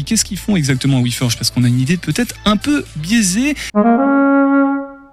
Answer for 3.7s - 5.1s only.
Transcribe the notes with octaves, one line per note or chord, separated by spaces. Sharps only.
G#3
A#3
C#4